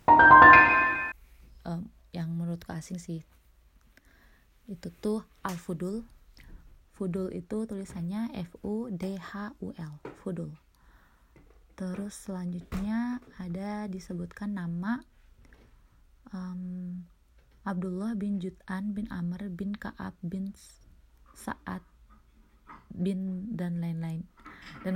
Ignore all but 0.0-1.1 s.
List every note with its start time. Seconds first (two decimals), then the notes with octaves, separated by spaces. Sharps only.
0.08 A#5
0.19 G6
0.31 C6
0.42 A6
0.53 D#7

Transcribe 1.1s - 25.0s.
um, yang menurutku asing sih itu tuh al-fudul. Fudul itu tulisannya F U D H U L fudul. Terus selanjutnya ada disebutkan nama um, Abdullah bin Jut'an bin Amr bin Ka'ab bin Sa'ad bin dan lain-lain. Dan